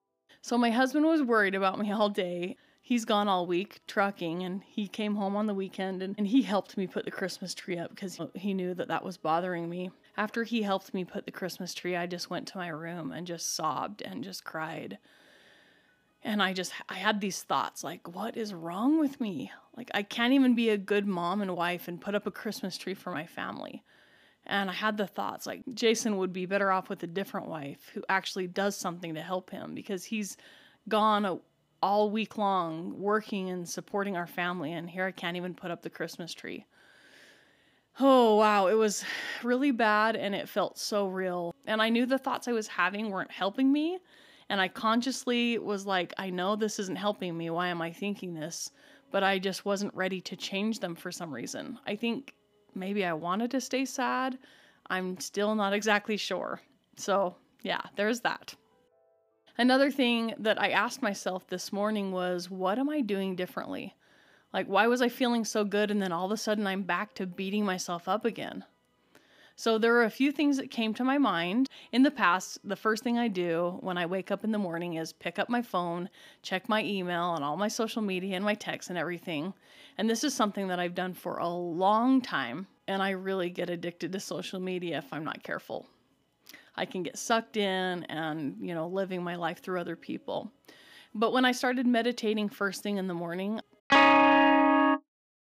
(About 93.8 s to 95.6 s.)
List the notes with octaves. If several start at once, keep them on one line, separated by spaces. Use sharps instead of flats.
C#4 D#4